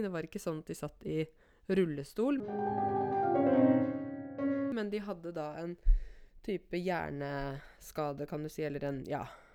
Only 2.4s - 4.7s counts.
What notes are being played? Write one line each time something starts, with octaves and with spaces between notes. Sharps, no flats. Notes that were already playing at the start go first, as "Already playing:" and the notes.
Already playing: G#3 G#4
G4 G5
G5
G#4 G#5
G4 G5
G4 G5
G#5
G4 G5
G4 G5
F4 F5
C#4 C#5
C4 C5
D#4
C#4
C#4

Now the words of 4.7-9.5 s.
men de hadde da en type hjerneskade, kan du si, eller en ja,